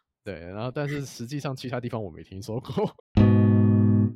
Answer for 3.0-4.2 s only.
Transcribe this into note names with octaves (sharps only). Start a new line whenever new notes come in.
G#2 B2